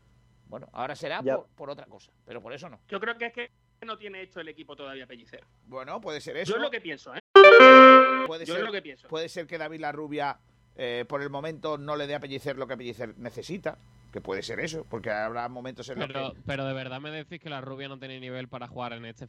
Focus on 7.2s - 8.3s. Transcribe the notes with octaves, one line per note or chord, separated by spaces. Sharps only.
G4
D5
A#4
C4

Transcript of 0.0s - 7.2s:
Bueno, ahora será por, por otra cosa, pero por eso no. Yo creo que es que no tiene hecho el equipo todavía Pellicer. Bueno, puede ser eso. Yo es lo que pienso, ¿eh?